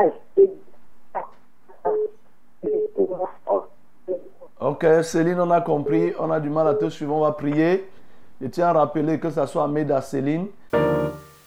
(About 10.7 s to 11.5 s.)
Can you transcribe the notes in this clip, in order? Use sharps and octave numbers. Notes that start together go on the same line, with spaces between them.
D#2 D3 F3 A#4 D5